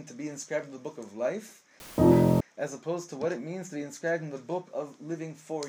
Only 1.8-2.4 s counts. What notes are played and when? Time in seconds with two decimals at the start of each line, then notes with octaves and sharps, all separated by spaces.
1.98 F1 F2 F3 D#4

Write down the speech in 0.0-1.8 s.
to be inscribed in the book of life,